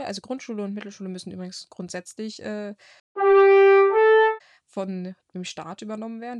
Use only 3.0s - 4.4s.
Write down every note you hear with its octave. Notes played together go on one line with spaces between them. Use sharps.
G4
A4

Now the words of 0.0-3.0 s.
Also Grundschule und Mittelschule müssen übrigens grundsätzlich äh,